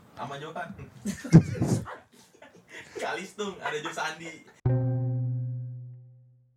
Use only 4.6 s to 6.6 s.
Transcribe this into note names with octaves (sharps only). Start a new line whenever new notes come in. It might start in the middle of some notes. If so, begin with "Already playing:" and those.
B2 C4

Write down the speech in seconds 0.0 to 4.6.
sama Johan. Kalistung ada Josandi.